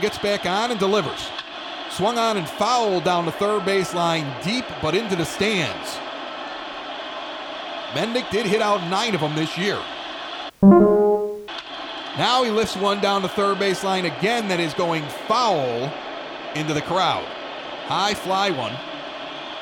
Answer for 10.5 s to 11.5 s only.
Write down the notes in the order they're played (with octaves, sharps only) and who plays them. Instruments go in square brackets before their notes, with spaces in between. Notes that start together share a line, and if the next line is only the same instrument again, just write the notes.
[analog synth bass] G3
F4
G#3